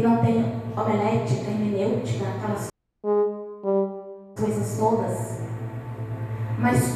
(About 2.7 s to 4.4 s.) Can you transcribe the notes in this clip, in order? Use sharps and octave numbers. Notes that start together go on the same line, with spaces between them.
G#3
G3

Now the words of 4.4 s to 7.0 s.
coisas todas. Mas